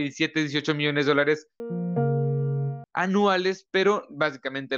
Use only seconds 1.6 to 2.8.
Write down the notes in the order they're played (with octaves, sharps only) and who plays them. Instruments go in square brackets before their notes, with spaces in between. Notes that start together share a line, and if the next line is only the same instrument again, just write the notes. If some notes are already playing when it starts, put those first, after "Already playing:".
Already playing: [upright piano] A#3
[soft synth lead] F3
[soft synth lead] C#3 [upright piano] A#3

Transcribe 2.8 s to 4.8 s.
anuales, pero básicamente